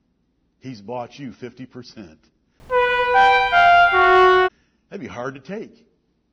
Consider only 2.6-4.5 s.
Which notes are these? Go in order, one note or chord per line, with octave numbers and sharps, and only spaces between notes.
B4
G5
F5
F#4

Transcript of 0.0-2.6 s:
He's bought you 50%.